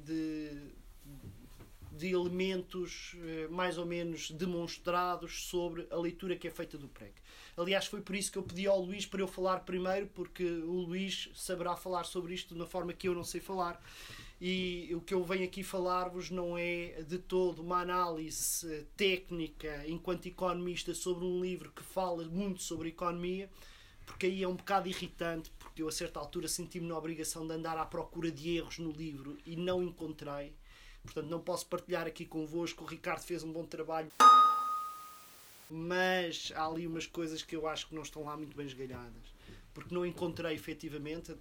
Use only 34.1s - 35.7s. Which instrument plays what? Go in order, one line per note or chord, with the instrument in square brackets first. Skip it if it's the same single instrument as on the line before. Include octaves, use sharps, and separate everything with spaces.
[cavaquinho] D#6